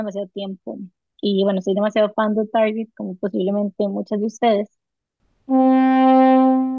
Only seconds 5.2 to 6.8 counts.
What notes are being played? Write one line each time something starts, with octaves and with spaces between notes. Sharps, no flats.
C4